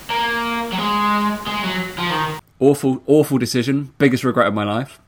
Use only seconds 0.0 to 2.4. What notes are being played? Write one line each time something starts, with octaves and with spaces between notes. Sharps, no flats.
A#3
F#3
G#3
G#3
F#3
F3
D#3